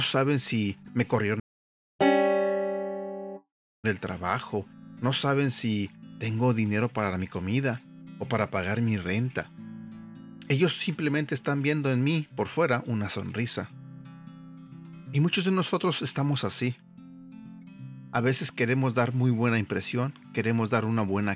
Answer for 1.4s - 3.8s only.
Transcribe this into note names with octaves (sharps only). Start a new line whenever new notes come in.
G3 C#4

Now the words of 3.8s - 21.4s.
del trabajo. No saben si tengo dinero para mi comida o para pagar mi renta. Ellos simplemente están viendo en mí por fuera una sonrisa. Y muchos de nosotros estamos así. A veces queremos dar muy buena impresión, queremos dar una buena